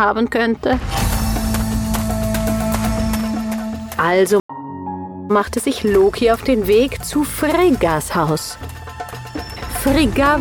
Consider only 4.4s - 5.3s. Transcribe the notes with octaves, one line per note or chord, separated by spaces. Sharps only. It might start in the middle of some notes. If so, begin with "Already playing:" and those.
C#3 A#5
F#2
F#2 G#5
F#2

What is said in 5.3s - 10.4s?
machte sich Loki auf den Weg zu Friggas Haus. Frigga